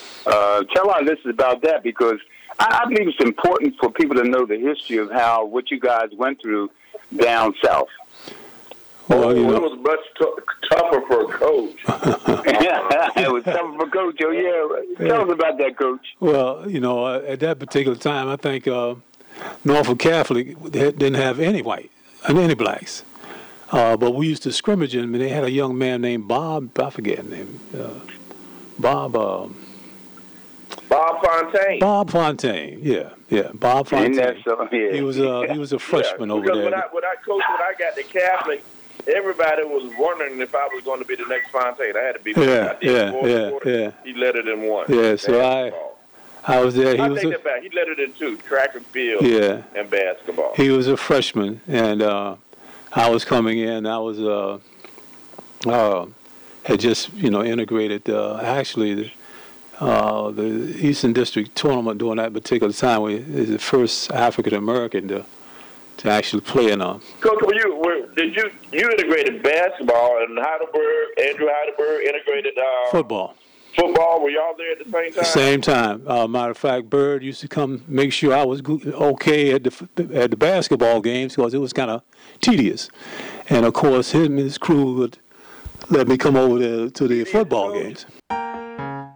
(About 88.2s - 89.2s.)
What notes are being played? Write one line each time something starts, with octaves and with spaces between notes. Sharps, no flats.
A#3 G5 A#5
A#3
C#3